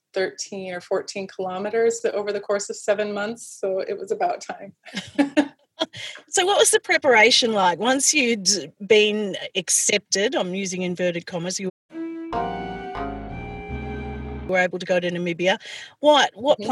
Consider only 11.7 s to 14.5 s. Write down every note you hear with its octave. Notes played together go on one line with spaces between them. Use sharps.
E4
A1 F#3 A#3 C4 D#4 G4 F#5
G#1 C#3 F3
D#1 A#1 G#4 G5
C#2 C3 A3